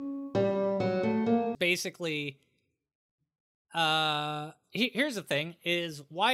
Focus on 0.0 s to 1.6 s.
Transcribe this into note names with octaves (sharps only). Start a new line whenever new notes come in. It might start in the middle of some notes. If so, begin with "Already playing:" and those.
Already playing: C#4
G3
F#3
A3
A#3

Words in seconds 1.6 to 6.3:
basically uh he, here's the thing is why